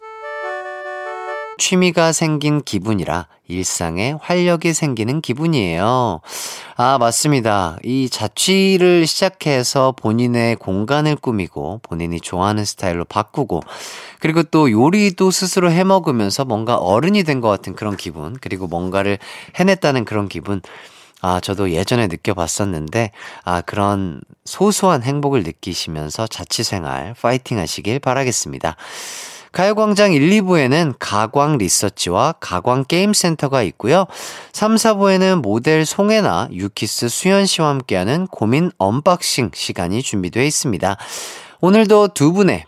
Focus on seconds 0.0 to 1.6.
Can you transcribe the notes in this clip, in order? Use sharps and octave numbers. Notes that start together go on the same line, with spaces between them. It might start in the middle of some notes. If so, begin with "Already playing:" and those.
A4
D5
F#4
D5
F#4
A4
D5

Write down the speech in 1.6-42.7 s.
취미가 생긴 기분이라 일상에 활력이 생기는 기분이에요. 아, 맞습니다. 이 자취를 시작해서 본인의 공간을 꾸미고 본인이 좋아하는 스타일로 바꾸고 그리고 또 요리도 스스로 해 먹으면서 뭔가 어른이 된것 같은 그런 기분 그리고 뭔가를 해냈다는 그런 기분 아, 저도 예전에 느껴봤었는데, 아, 그런 소소한 행복을 느끼시면서 자취생활 파이팅 하시길 바라겠습니다. 가요광장 1, 2부에는 가광 리서치와 가광 게임센터가 있고요. 3, 4부에는 모델 송혜나, 유키스 수현 씨와 함께하는 고민 unboxing 시간이 준비되어 있습니다. 오늘도 두 분의